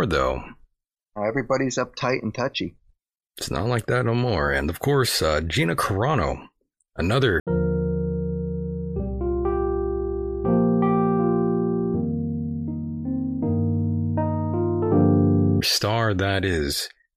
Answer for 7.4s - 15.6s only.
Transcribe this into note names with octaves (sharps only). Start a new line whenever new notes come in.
D#2 D3 F3 A#4
C2 A#2 G3 G4
F4
G4
A#2 F3 A#3 G4
G4
F4
F2 D#3 G3 A#3
D#4
C4
G2 D#3 A#3 D#4
D#4
F4
A4
G2 D3 F3 A#3 G4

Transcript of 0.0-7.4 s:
though. Everybody's uptight and touchy. It's not like that no more. And of course, uh, Gina Carano, another